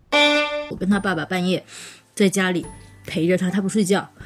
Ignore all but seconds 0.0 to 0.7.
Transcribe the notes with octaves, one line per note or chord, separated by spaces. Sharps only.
D4